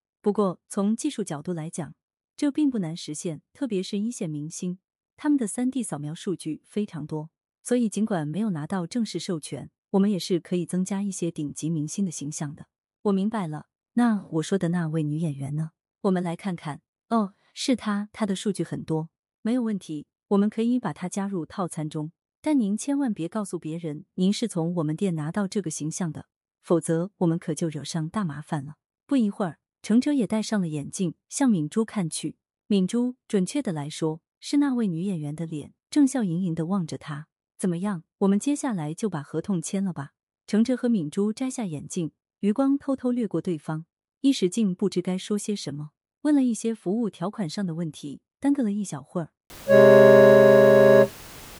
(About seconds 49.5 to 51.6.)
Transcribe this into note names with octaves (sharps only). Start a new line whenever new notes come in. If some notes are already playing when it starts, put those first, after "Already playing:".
C3 G#3 C#5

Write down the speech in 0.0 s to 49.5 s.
不过从技术角度来讲，这并不难实现，特别是一线明星，他们的三 D 扫描数据非常多，所以尽管没有拿到正式授权，我们也是可以增加一些顶级明星的形象的。我明白了，那我说的那位女演员呢？我们来看看哦。是他，他的数据很多，没有问题，我们可以把他加入套餐中。但您千万别告诉别人您是从我们店拿到这个形象的，否则我们可就惹上大麻烦了。不一会儿，程哲也戴上了眼镜，向敏珠看去。敏珠，准确的来说，是那位女演员的脸，正笑盈盈的望着他。怎么样？我们接下来就把合同签了吧？程哲和敏珠摘下眼镜，余光偷偷掠过对方，一时竟不知该说些什么。问了一些服务条款上的问题，耽搁了一小会儿，